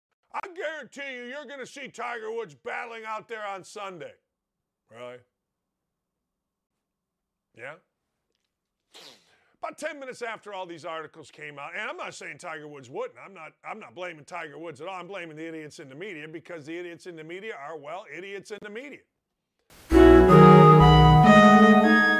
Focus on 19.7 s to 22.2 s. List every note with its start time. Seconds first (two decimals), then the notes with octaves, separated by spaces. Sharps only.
19.92 B1 C#4 E4 F#4
20.29 D#3 F#3 G#4 A#4 D#6
20.80 B1 F#5 B5
21.24 G#3 A3 D#5
21.84 D#4 G#6